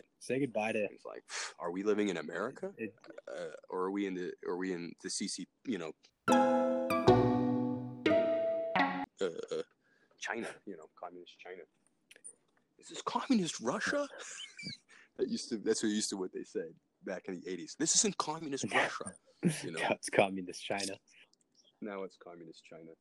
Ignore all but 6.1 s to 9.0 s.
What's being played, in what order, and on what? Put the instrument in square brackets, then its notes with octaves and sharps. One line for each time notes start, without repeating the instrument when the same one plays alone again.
[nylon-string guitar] B3 E4 C5 [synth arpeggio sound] G#5 E6
[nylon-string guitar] E4 [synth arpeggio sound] D6
[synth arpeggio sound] A#1 F#4 [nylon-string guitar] B2 D4
[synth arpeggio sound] D#4 [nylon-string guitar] A#4 E5
[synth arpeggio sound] F#3 C#4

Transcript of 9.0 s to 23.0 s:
uh, uh, China, you know, communist China? Is this communist Russia? that used to, that's what used to what they said back in the '80s. This isn't communist Russia. You know. it's communist China. Now it's communist China.